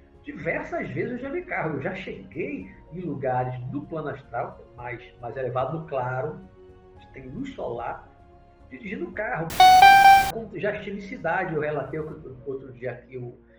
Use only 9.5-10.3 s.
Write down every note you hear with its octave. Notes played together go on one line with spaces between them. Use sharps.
F#5
G5
G5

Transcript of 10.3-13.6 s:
Como já estive em cidade, eu relatei outro dia aqui o,